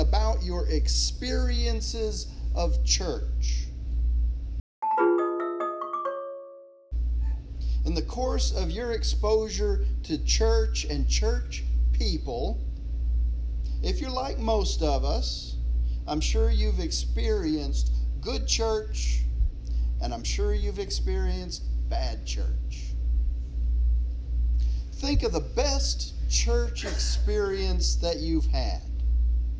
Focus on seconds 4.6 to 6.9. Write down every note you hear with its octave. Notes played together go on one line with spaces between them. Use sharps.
A5
A#5
D4 F4 G#4 B4 B5
D#5 D#6
E5 E6
D#5 D#6
C#6
D6
C#5 C#6